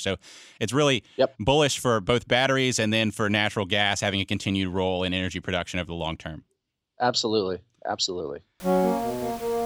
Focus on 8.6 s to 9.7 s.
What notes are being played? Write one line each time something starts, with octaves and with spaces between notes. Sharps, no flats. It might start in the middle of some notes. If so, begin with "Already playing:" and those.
F#3 C#4
A#3
B2
A#3
A#3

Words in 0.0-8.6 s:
So it's really yep. bullish for both batteries and then for natural gas having a continued role in energy production over the long term. Absolutely. Absolutely.